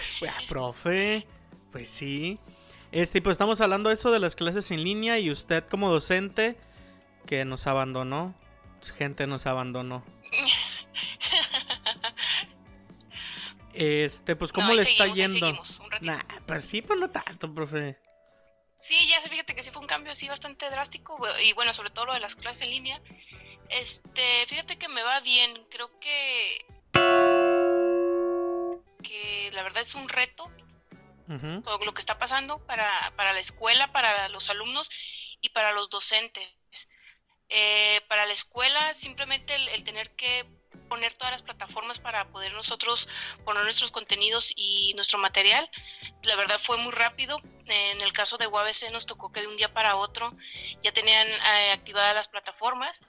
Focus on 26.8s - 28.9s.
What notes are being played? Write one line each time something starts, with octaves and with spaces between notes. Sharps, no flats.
F4 C#5 E5 F#5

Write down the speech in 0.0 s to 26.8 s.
pues, profe, pues sí. Este, pues estamos hablando eso de las clases en línea y usted como docente que nos abandonó. Gente nos abandonó. Este, pues, ¿cómo le está yendo? Nah, pues sí, pues no tanto, profe. Sí, ya sé, fíjate que sí fue un cambio así bastante drástico y bueno, sobre todo lo de las clases en línea. Este, fíjate que me va bien, creo que,